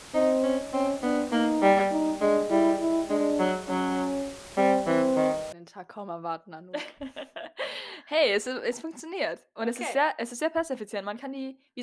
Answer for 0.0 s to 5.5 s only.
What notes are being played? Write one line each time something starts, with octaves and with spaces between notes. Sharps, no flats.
C4 D#4
C#4
C4 C#4
B3 D4
A#3 D#4
G3
D#4
G#3 D4
G3 E4
E4
G#3 D4
F#3
F#3 C#4
G3 C4
E3 C4
D#3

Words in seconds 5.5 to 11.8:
den Tag kaum erwarten, Anu. hey, es, es funktioniert. Und es, ist Okay. sehr, es ist sehr platzeffizient. Man kann die wie